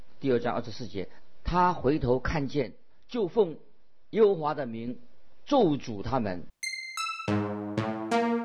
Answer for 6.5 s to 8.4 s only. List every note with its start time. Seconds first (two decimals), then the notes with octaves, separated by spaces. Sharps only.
6.63 C7
6.97 E6
7.28 G#2
7.77 A2
8.11 A#3